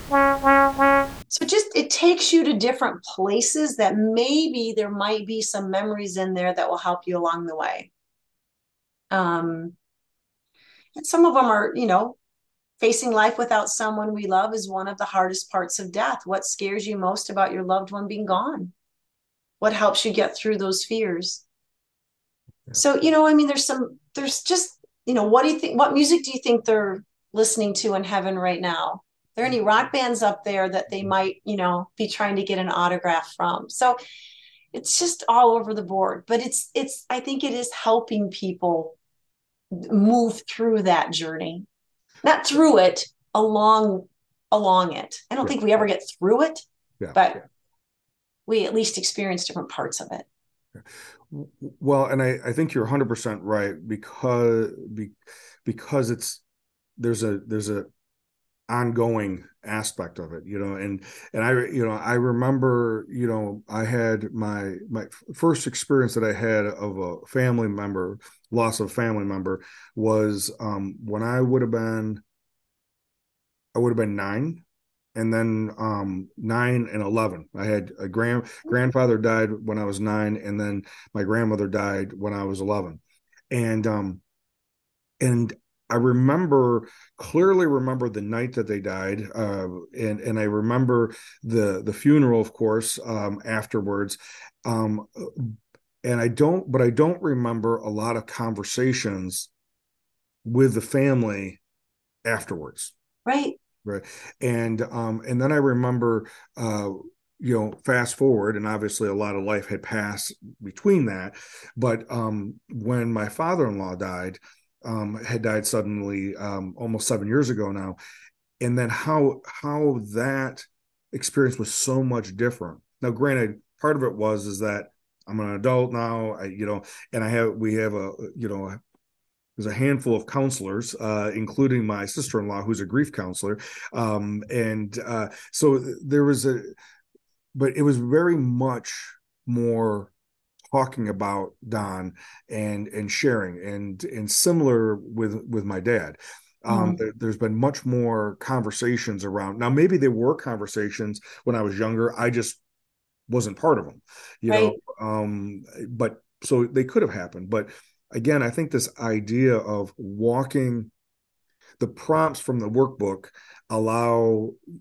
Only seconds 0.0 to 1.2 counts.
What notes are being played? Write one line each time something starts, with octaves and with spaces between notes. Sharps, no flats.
C#4
C#4
C#4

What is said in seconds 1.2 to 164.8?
So just it takes you to different places that maybe there might be some memories in there that will help you along the way. Um, and some of them are, you know, facing life without someone we love is one of the hardest parts of death. What scares you most about your loved one being gone? What helps you get through those fears? Yeah. So, you know, I mean, there's some, there's just, you know, what do you think? What music do you think they're listening to in heaven right now? There any rock bands up there that they might you know be trying to get an autograph from so it's just all over the board but it's it's i think it is helping people move through that journey not through it along along it i don't yeah. think we ever get through it yeah. but yeah. we at least experience different parts of it well and i i think you're 100% right because be, because it's there's a there's a ongoing aspect of it you know and and i you know i remember you know i had my my first experience that i had of a family member loss of family member was um when i would have been i would have been nine and then um nine and 11 i had a grand grandfather died when i was nine and then my grandmother died when i was 11 and um and I remember clearly remember the night that they died, uh, and and I remember the the funeral, of course, um, afterwards. Um, and I don't, but I don't remember a lot of conversations with the family afterwards. Right. Right. And um, and then I remember uh, you know fast forward and obviously a lot of life had passed between that but um when my father-in-law died um, had died suddenly um, almost seven years ago now, and then how how that experience was so much different. Now, granted, part of it was is that I'm an adult now. I, you know, and I have we have a you know there's a handful of counselors, uh, including my sister-in-law, who's a grief counselor, um, and uh, so there was a, but it was very much more talking about Don and and sharing and and similar with with my dad. Um, mm-hmm. there, has been much more conversations around now. Maybe there were conversations when I was younger. I just wasn't part of them, you right. know. Um, but so they could have happened. But again, I think this idea of walking the prompts from the workbook allow